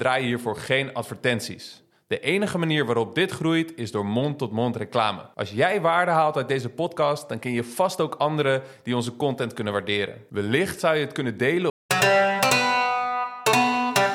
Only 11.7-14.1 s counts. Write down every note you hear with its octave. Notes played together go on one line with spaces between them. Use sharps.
F#3
G3
C4
B3
A3
B3
G3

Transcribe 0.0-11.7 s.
draaien hiervoor geen advertenties. De enige manier waarop dit groeit is door mond-tot-mond reclame. Als jij waarde haalt uit deze podcast, dan ken je vast ook anderen die onze content kunnen waarderen. Wellicht zou je het kunnen delen